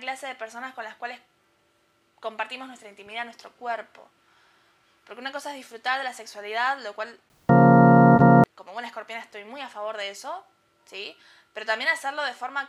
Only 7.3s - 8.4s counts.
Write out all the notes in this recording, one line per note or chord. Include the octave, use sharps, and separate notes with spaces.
C#3 F3 A#3
C#3 F3 A#3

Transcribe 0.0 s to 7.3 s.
clase de personas con las cuales compartimos nuestra intimidad, nuestro cuerpo. Porque una cosa es disfrutar de la sexualidad, lo cual